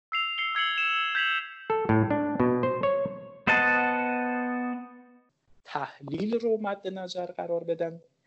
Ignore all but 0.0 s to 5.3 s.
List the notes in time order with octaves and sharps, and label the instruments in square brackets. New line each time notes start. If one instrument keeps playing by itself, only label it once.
[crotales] E6 C7 F7
C7 C#7 G7
E6 G#6 C7 C#7 F#7
E7
G6 G#6 B6 F7 F#7
[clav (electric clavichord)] A4
A2
D4
B2
C5
C#5
[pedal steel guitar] B3 C5 D#5 F#5 A5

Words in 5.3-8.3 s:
تحلیل رو مد نظر قرار بدن